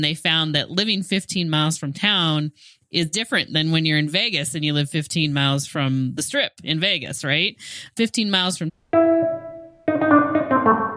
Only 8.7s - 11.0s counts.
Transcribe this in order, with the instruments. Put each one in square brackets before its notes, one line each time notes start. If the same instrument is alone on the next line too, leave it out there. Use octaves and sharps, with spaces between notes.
[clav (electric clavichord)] E4
D#4
D#4
D4
D#4
C4
A3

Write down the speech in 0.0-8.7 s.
they found that living 15 miles from town is different than when you're in Vegas and you live 15 miles from the strip in Vegas, right? 15 miles from